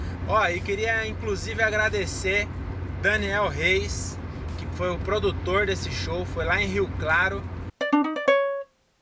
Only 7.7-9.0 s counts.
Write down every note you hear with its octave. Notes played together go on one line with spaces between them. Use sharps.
D5
D4
D#4
D5
C#5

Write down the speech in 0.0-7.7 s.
Ó, e queria inclusive agradecer Daniel Reis, que foi o produtor desse show, foi lá em Rio Claro.